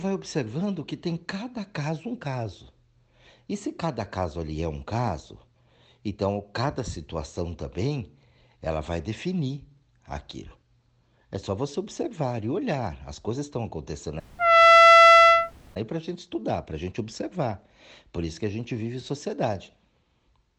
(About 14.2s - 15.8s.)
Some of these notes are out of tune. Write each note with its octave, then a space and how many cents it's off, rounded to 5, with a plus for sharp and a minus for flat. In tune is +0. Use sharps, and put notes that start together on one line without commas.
E5 +25